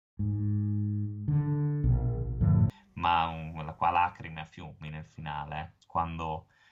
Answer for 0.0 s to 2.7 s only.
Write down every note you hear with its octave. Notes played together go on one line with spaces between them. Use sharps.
G#2
D3
A#1 B2
F#2 A2 D3 F3